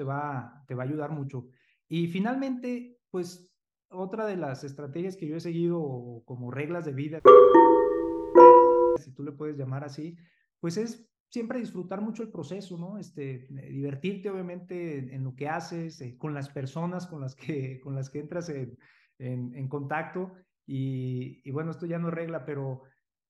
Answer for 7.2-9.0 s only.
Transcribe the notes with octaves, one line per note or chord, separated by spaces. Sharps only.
G4 G#4 B4 D6
E4
F4 B4 B5